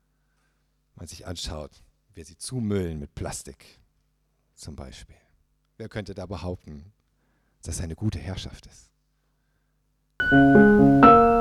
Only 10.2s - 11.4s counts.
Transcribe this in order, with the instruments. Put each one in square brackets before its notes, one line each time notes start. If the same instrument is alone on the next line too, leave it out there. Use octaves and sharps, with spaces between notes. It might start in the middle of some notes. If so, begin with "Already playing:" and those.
Already playing: [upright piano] F#6
C#3
G#3
C#3
A#3 E6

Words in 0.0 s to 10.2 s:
Wenn man sich anschaut, wir sie zumüllen mit Plastik zum Beispiel. Wer könnte da behaupten, dass das eine gute Herrschaft ist?